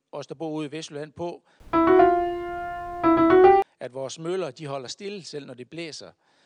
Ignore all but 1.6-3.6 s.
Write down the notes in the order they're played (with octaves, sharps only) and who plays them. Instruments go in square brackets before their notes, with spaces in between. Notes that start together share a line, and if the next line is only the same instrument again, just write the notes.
[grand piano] E4
F#4
F4
E4
E4
F#4
G4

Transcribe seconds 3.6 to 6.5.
at vores møller de holder stille, selv når det blæser.